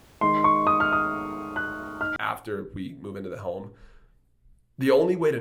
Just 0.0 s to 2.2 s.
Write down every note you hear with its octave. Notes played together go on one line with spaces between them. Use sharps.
D#3 G#3 D#4 C6
C#6
D#6
F6
D#6
F#6
D#4 F6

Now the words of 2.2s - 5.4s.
after we move into the home. The only way to